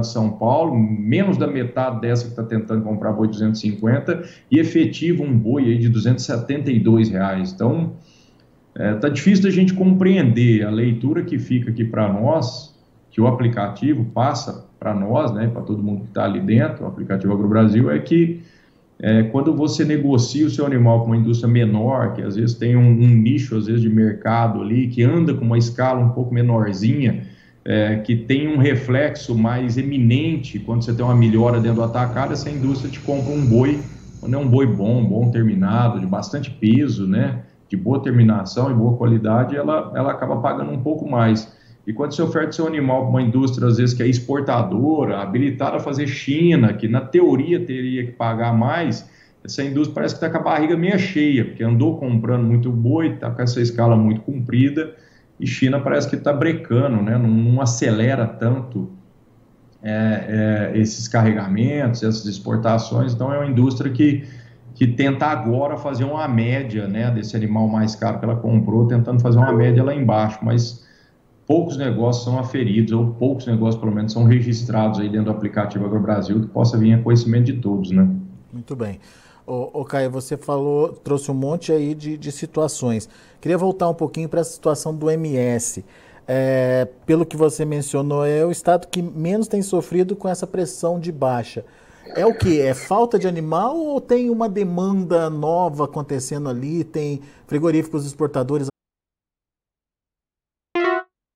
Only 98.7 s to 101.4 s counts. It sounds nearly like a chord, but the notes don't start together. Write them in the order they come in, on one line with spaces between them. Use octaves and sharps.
F4 E5 F#4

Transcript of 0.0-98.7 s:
de São Paulo, menos da metade dessa que está tentando comprar boi de 250 e efetiva um boi aí de 272 reais. Então está é, tá difícil da gente compreender a leitura que fica aqui para nós que o aplicativo passa para nós, né, para todo mundo que está ali dentro, o aplicativo AgroBrasil, é que é, quando você negocia o seu animal com uma indústria menor, que às vezes tem um, um, nicho, às vezes, de mercado ali, que anda com uma escala um pouco menorzinha, é, que tem um reflexo mais eminente quando você tem uma melhora dentro do atacado, essa indústria te compra um boi, quando é um boi bom, bom terminado, de bastante peso, né, de boa terminação e boa qualidade, ela, ela acaba pagando um pouco mais. E quando você oferta seu animal para uma indústria, às vezes, que é exportadora, habilitada a fazer China, que na teoria teria que pagar mais, essa indústria parece que está com a barriga meio cheia, porque andou comprando muito boi, está com essa escala muito comprida, e China parece que está brecando, né? não, não acelera tanto é, é, esses carregamentos, essas exportações, então é uma indústria que, que tenta agora fazer uma média né, desse animal mais caro que ela comprou, tentando fazer uma média lá embaixo, mas poucos negócios são aferidos, ou poucos negócios, pelo menos, são registrados aí dentro do aplicativo AgroBrasil, que possa vir a conhecimento de todos, né? Muito bem. Ô, Caio, você falou, trouxe um monte aí de, de situações. Queria voltar um pouquinho para a situação do MS. É, pelo que você mencionou, é o estado que menos tem sofrido com essa pressão de baixa. É o que? É falta de animal ou tem uma demanda nova acontecendo ali? Tem frigoríficos exportadores